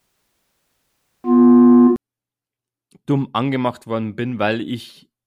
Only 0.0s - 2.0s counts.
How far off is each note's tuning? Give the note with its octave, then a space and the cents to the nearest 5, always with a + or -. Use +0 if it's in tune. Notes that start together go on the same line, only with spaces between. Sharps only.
B3 -10 F4 +5